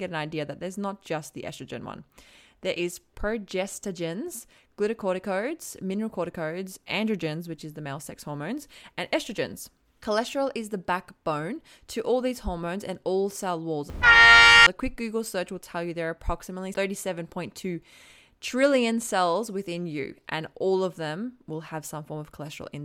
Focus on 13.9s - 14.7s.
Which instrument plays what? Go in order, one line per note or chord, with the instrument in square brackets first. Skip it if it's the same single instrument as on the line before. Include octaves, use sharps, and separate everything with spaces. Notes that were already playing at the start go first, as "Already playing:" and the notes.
[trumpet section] A#3 C#4 F4 A#4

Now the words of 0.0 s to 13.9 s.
get an idea that there's not just the estrogen one. There is progestogens, glucocorticoids, mineralocorticoids, androgens, which is the male sex hormones, and estrogens. Cholesterol is the backbone to all these hormones and all cell walls.